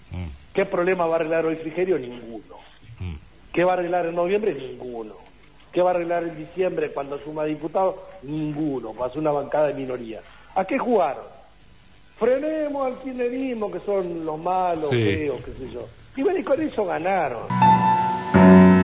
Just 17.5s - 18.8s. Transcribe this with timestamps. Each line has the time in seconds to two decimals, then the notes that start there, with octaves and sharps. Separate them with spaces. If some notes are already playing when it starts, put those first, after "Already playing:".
Already playing: B2 F#3 B5
17.62 A5
18.34 F#2 F#3 B3